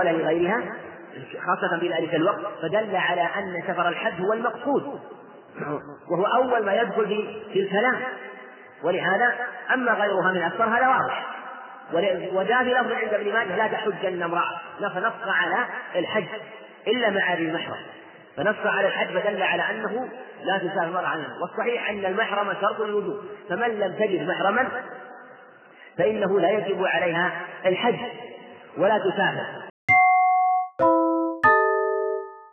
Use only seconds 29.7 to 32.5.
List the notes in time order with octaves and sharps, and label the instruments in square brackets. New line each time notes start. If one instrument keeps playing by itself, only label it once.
[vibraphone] F#5 C#6 [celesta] C7
[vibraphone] E4 [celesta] C5 E5 B5
[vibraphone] G4 A4 D#5 [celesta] A5 D#6 A6